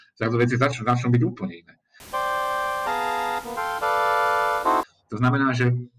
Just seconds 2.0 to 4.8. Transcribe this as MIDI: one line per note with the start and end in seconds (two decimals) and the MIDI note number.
2.13 2.86 72
2.13 2.86 74
2.13 2.86 79
2.86 3.38 59
2.86 3.38 68
2.86 3.38 77
2.86 3.38 81
2.86 3.38 82
3.45 3.56 58
3.45 3.56 59
3.57 3.78 69
3.57 3.78 77
3.57 3.78 79
3.57 3.78 84
3.82 4.62 69
3.82 4.62 71
3.82 4.62 74
3.82 4.62 77
4.65 4.80 60
4.65 4.80 63
4.65 4.80 64
4.65 4.80 66
4.65 4.80 69
4.65 4.80 72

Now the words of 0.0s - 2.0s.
zrazu veci začnú, začnú byť úplne iné.